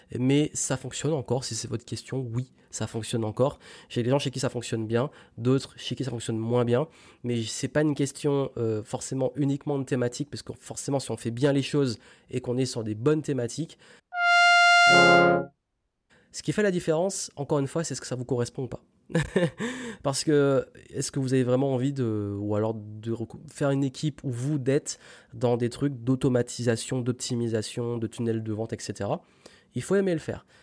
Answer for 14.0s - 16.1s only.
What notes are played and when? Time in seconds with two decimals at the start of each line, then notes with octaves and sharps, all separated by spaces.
14.15 F5
14.87 F2 C#3 F3 G#3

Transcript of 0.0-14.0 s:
Mais ça fonctionne encore, si c'est votre question, oui, ça fonctionne encore. J'ai des gens chez qui ça fonctionne bien, d'autres chez qui ça fonctionne moins bien. Mais c'est pas une question euh, forcément uniquement de thématique, parce que forcément si on fait bien les choses et qu'on est sur des bonnes thématiques,